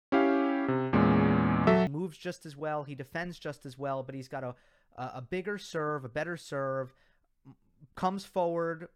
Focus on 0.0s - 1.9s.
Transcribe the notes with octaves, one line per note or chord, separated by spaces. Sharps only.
C#4 E4 G4 F5
C3
E2 A#2 G#3 C#4
F#3 A4 E5